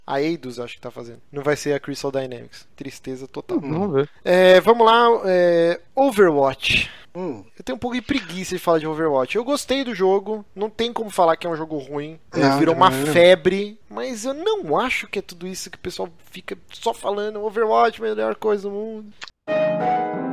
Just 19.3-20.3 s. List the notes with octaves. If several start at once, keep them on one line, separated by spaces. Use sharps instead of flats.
D3 F3 A3 C#4 D#5
A#3 D#4 G#4 B4 F#5
E3 G3 C4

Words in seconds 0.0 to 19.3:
A Eidos, acho que tá fazendo. Não vai ser a Crystal Dynamics. Tristeza total. Vamos ver. É, vamos lá. é, Overwatch. Hum. Eu tenho um pouco de preguiça de falar de Overwatch. Eu gostei do jogo, não tem como falar que é um jogo ruim. É, Não, virou uma maneira febre, mas eu não acho que é tudo isso que o pessoal fica só falando. Overwatch, melhor coisa do mundo.